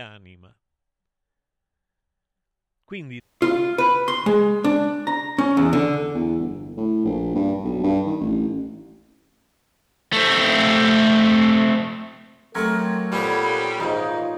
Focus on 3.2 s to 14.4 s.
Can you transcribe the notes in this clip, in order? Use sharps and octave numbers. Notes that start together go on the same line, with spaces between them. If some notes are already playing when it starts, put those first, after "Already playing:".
F4
B4
C6
G#3
D4
A#5
C#4
E2
D3
E2
G1
A2
A#1
G2
B1
G2
D#3
A1
A3 C4
F#3 A3 C4 G4 A4 A#4 C#5
A#2 G3 A#3 B3 C5 G#5 A#5
D#2 G#2 D#4 F4